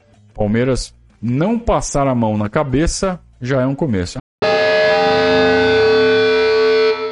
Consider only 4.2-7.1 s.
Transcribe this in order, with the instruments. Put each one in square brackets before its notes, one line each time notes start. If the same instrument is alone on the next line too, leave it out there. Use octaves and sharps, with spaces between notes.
[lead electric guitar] A4 D#5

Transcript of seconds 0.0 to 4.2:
Palmeiras não passar a mão na cabeça já é um começo.